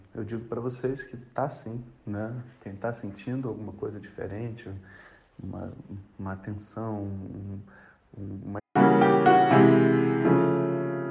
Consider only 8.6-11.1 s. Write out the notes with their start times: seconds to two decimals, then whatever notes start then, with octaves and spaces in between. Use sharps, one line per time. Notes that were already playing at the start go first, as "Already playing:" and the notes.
8.75 C#3 E3 G3 A#3 F#4
9.01 G4
9.26 F#4
9.51 C3 E3 G#3 E4
10.25 C#3 F3 A3